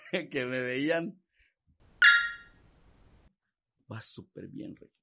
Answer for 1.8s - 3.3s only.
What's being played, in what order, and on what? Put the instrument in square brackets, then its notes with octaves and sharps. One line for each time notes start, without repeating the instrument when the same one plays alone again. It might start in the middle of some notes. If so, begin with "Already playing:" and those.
[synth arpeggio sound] F6 G#6 A#6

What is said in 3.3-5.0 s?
vas súper bien, Rey.